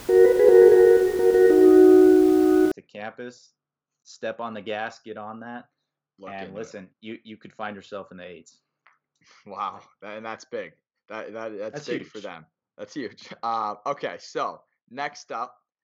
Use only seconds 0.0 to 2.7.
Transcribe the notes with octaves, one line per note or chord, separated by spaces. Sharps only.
F#4 A#4
B4
G#4 B4
F#4 A#4
G#4
F#4 A#4
F#4 A#4
F#4 A#4
D#4 F#4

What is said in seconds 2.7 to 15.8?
to campus step on the gas get on that Look and listen it. you you could find yourself in the eights wow and that's big that, that that's, that's big huge. for them that's huge uh, okay so next up